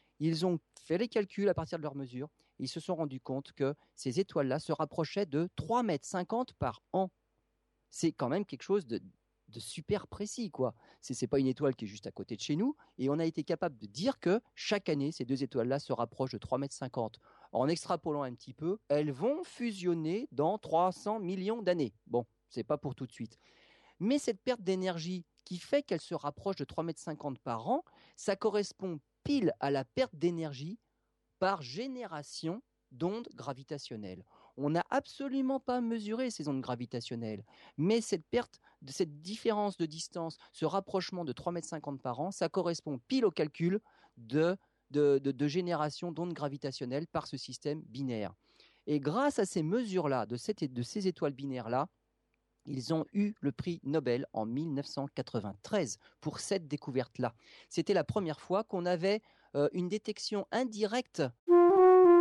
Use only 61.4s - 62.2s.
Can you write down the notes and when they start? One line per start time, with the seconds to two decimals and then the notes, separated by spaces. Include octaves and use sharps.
61.48 F4
61.70 G4
61.77 F#4
62.05 F4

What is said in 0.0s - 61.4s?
Ils ont fait les calculs à partir de leurs mesures. Et ils se sont rendus compte que ces étoiles-là se rapprochaient de 3,50 mètres par an. C'est quand même quelque chose de, super précis, quoi. C'est pas une étoile qui est juste à côté de chez nous, et on a été capable de dire que chaque année, ces deux étoiles-là se rapprochent de 3,50 mètres. En extrapolant un petit peu, elles vont fusionner dans 300 millions d'années. Bon, c'est pas pour tout de suite. Mais cette perte d'énergie qui fait qu'elles se rapprochent de 3,50 mètres par an, ça correspond pile à la perte d'énergie par génération d'ondes gravitationnelles. On n'a absolument pas mesuré ces ondes gravitationnelles, mais cette perte, cette différence de distance, ce rapprochement de 3,50 m par an, ça correspond pile au calcul de, génération d'ondes gravitationnelles par ce système binaire. Et grâce à ces mesures-là, de, de ces étoiles binaires-là, ils ont eu le prix Nobel en 1993 pour cette découverte-là. C'était la première fois qu'on avait euh, une détection indirecte